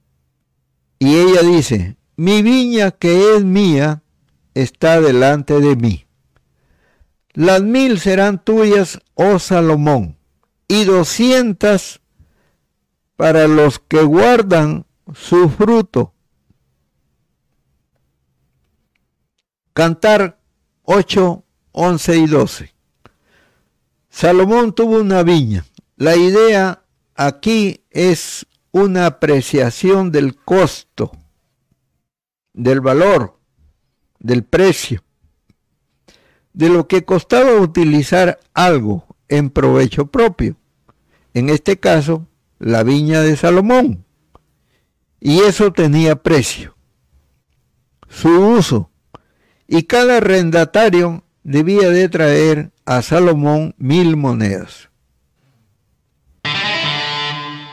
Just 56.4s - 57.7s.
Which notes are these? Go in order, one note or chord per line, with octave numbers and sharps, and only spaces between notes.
D3
G3
G#3
E4
D3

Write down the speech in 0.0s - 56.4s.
Y ella dice, mi viña que es mía está delante de mí. Las mil serán tuyas, oh Salomón, y doscientas para los que guardan su fruto. Cantar 8, 11 y 12. Salomón tuvo una viña. La idea aquí es una apreciación del costo, del valor, del precio, de lo que costaba utilizar algo en provecho propio. En este caso, la viña de Salomón. Y eso tenía precio, su uso. Y cada arrendatario debía de traer a Salomón mil monedas.